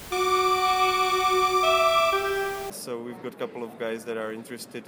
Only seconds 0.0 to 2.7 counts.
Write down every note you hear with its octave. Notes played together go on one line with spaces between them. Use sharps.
F#4 D6
E5
G4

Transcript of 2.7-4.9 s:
so we've got a couple of guys that are interested